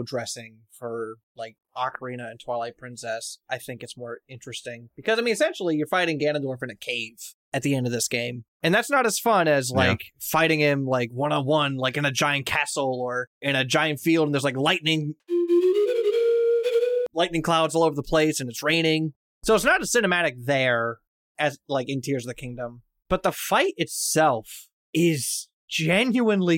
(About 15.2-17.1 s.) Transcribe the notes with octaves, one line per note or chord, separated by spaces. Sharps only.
F4
F4
F#4
G#4
B4
A#4
G#4
A#4
B4
A#4
B4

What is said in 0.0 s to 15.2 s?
dressing for like Ocarina and Twilight Princess, I think it's more interesting because I mean, essentially, you're fighting Ganondorf in a cave at the end of this game, and that's not as fun as Yeah. like fighting him like one on one, like in a giant castle or in a giant field, and there's like lightning,